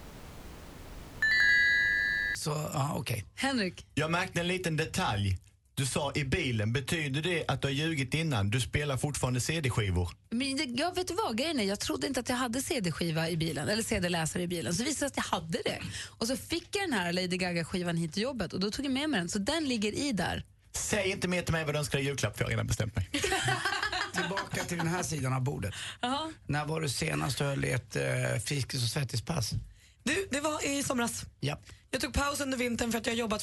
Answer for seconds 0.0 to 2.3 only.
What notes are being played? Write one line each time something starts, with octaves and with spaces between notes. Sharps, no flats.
A6
B6
G#6
B6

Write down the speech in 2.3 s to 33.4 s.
Så, ja okej. Henrik? Jag märkte en liten detalj. Du sa i bilen, betyder det att du har ljugit innan? Du spelar fortfarande CD-skivor. Men det- jag vet vad, grejen är, jag trodde inte att jag hade CD-skiva i bilen, eller CD-läsare i bilen. Så visade det att jag hade det. Och så fick jag den här Lady Gaga-skivan hit till jobbet och då tog jag med mig den. Så den ligger i där. Säg inte mer till mig vad du önskar i julklapp för jag har redan bestämt mig. Tillbaka till den här sidan av bordet. När var du senast du höll i ett uh, Friskis och Svettis-pass? Du, det var i somras. Ja. Jag tog paus under vintern för att jag har jobbat